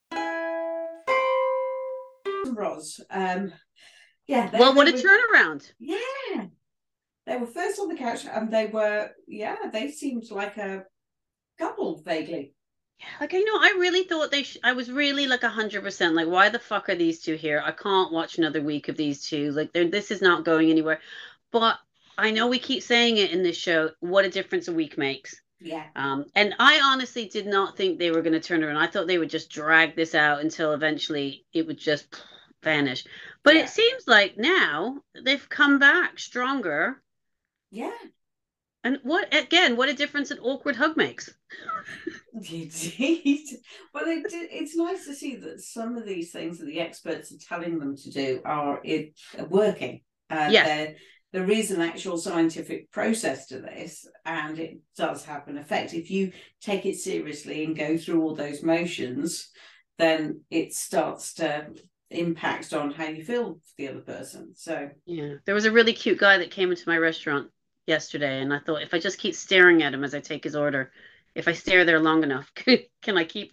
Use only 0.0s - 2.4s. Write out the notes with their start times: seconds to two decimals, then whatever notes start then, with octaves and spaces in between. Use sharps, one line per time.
0.12 E4 G#5
1.07 C5 B5 D6
2.25 G4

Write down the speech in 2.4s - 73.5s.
and Roz. Um, yeah. They, well, what a were, turnaround. Yeah. They were first on the couch and they were, yeah, they seemed like a couple vaguely. Yeah, like you know, I really thought they. Sh- I was really like a hundred percent like, why the fuck are these two here? I can't watch another week of these two. Like, this is not going anywhere. But I know we keep saying it in this show. What a difference a week makes. Yeah. Um, and I honestly did not think they were going to turn around. I thought they would just drag this out until eventually it would just vanish. But yeah. it seems like now they've come back stronger. Yeah. And what again? What a difference an awkward hug makes. Indeed. Well, it, it's nice to see that some of these things that the experts are telling them to do are it working. Uh, yes there is an actual scientific process to this and it does have an effect if you take it seriously and go through all those motions then it starts to impact on how you feel for the other person so yeah there was a really cute guy that came into my restaurant yesterday and i thought if i just keep staring at him as i take his order if i stare there long enough can i keep